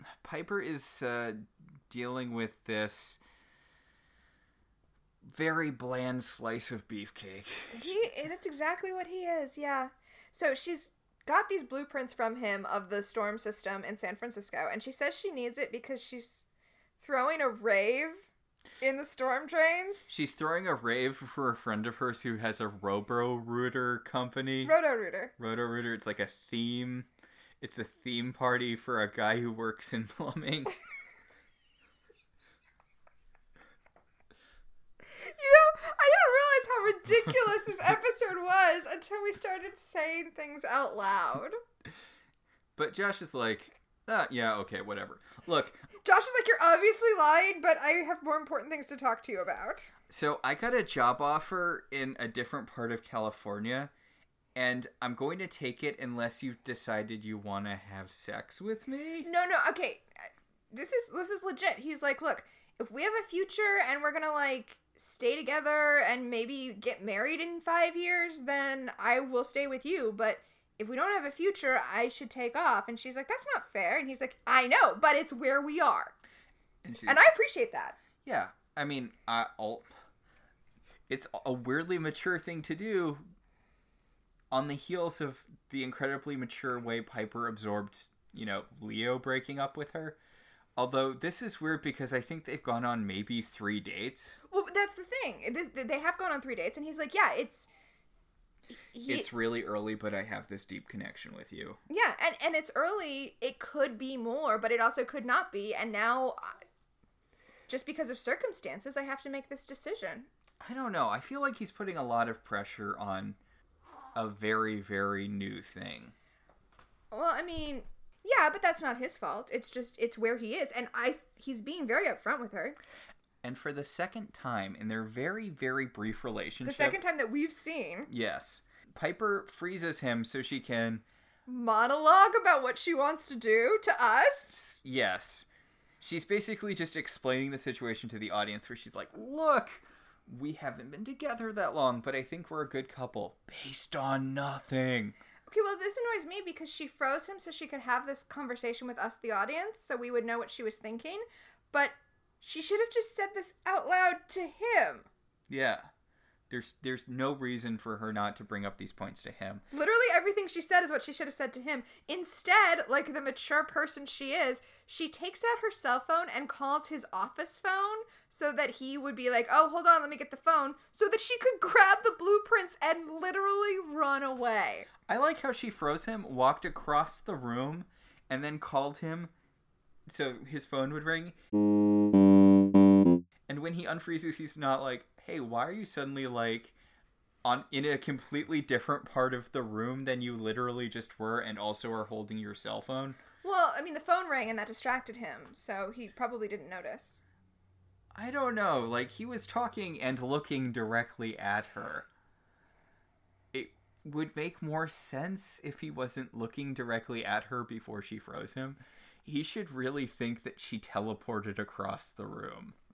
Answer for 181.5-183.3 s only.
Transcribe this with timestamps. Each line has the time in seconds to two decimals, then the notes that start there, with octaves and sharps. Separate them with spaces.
181.53 G#2
182.13 G2
182.74 G2
183.05 F2